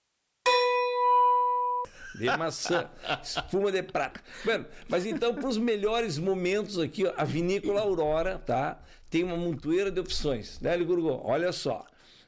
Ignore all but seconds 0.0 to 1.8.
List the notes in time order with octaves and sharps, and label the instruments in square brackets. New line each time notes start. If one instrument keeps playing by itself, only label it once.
[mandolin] B4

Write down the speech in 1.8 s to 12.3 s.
de maçã, espuma de prata. Bueno, mas então, para os melhores momentos aqui, a vinícola Aurora, tá? Tem uma montoeira de opções, né, Ligurgo? Olha só.